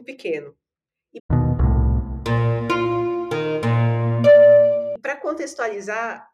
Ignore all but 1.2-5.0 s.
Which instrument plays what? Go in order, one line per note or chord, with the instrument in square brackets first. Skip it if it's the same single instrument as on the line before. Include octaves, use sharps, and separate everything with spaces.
[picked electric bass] D#2 B2
C2 A2
[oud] A#2
F4
D#3
A#2
D5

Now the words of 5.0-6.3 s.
para contextualizar,